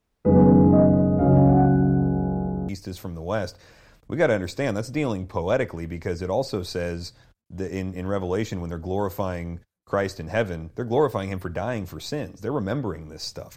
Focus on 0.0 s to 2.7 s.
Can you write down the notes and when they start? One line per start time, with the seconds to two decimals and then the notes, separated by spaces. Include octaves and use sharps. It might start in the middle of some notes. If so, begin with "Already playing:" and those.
0.25 F#1 F#2 D#3 G#3 B3 B4
0.72 D#5
1.19 C#2 C#3 F#3 F5
1.49 F#5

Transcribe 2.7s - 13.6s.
east is from the west. We got to understand that's dealing poetically because it also says that in, in Revelation when they're glorifying Christ in heaven, they're glorifying him for dying for sins. They're remembering this stuff,